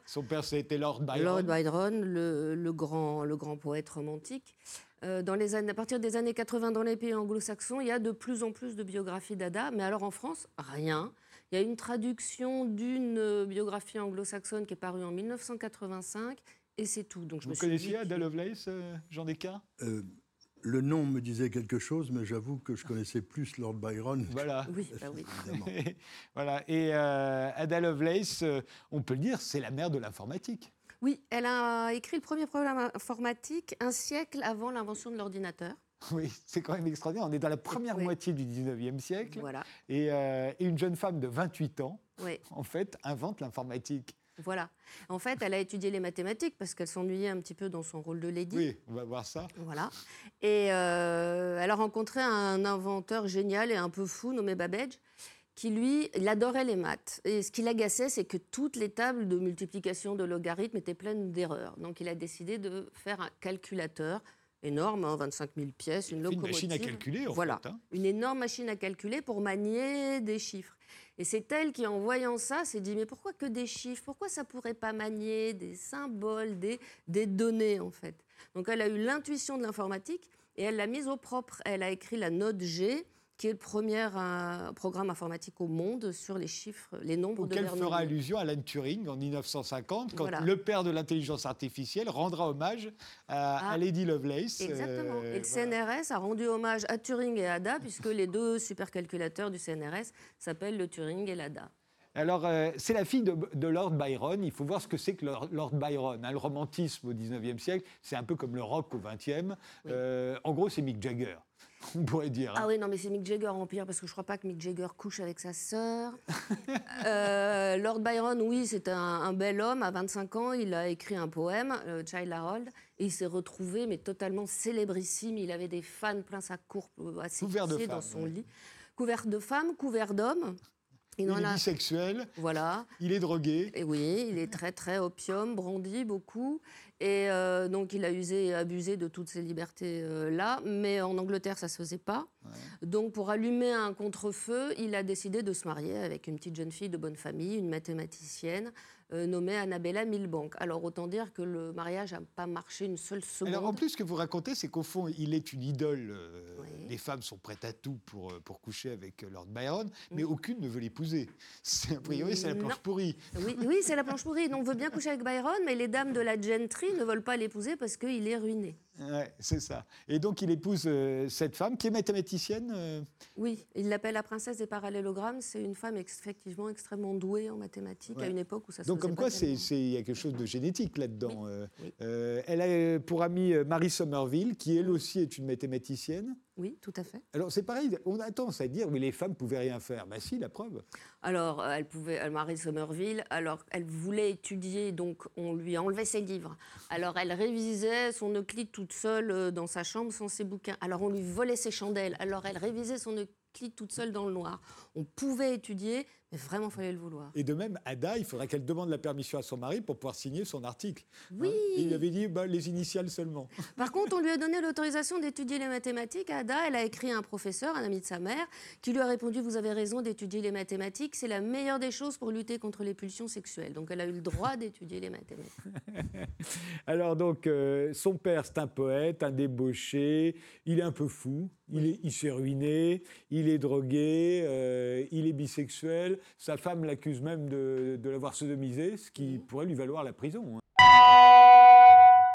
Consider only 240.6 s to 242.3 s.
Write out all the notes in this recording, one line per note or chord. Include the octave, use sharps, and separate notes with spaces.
F#5 B5